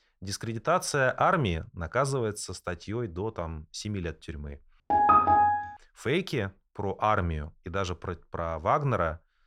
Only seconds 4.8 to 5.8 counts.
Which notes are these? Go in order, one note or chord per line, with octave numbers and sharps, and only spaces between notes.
G#5
D#6
G#5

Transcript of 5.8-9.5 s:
Фейки про армию и даже про, про Вагнера